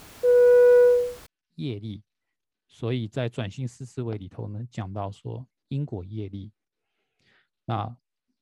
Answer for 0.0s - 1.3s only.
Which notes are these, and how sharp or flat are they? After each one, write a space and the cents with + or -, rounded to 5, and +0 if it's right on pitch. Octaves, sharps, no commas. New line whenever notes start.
B4 -15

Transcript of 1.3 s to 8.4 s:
业力，所以在转性思思维里头呢，讲到说因果业力，那